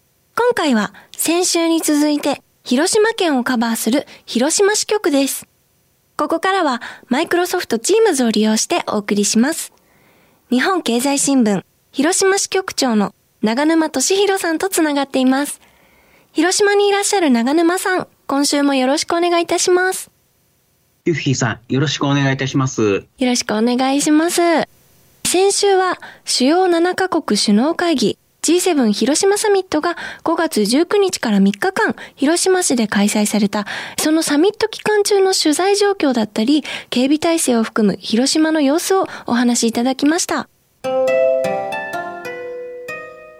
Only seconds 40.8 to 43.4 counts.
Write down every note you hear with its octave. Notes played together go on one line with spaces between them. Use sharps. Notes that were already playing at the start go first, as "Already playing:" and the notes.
C4
E5
G3
A5
F4
B4
D#5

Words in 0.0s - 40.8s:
今回は先週に続いて広島県をカバーする広島支局です。ここからはマイクロソフト Teams を利用してお送りします。日本経済新聞広島支局長の長沼俊弘さんとつながっています。広島にいらっしゃる長沼さん、今週もよろしくお願いいたします。ユフィさん、よろしくお願いいたします。よろしくお願いします。先週は主要7カ国首脳会議 G7 広島サミットが5月19日から3日間広島市で開催された そのサミット期間中の取材状況だったり警備体制を含む広島の様子をお話しいただきました。